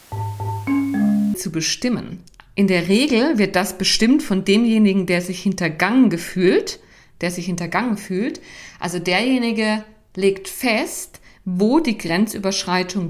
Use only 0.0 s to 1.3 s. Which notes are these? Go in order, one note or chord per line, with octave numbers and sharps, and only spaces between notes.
G#2
G#2
C#4
G#3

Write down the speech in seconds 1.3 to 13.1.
zu bestimmen. In der Regel wird das bestimmt von demjenigen, der sich hintergangen gefühlt, der sich hintergangen fühlt. Also derjenige legt fest, wo die Grenzüberschreitung